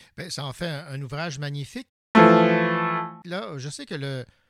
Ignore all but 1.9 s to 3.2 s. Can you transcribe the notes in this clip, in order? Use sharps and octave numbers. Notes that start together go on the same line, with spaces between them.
E3 F3 A3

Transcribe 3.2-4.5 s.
Là, je sais que le